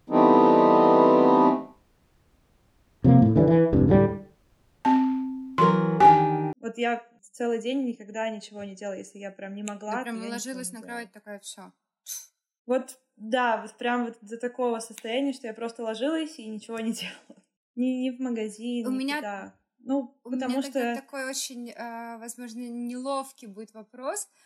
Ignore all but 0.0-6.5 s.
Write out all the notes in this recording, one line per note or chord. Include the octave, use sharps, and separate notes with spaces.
E3 G3 A3 B3 C4 D#4
C3 F3 F#3 A#3
A2
D3 E3 F3 G3
E3
F1 C2 G2
D2 A2 E3 G3
C4 A5
E3 F#3 A#4 C6
D#3 D4 G4 G#5